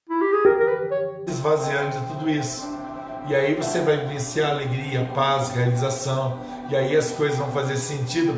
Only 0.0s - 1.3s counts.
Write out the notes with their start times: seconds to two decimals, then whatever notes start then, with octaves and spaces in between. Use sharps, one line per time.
0.09 E4
0.21 G4
0.33 G#4
0.45 G4 A#4
0.60 A#4
0.68 B4
0.91 C#5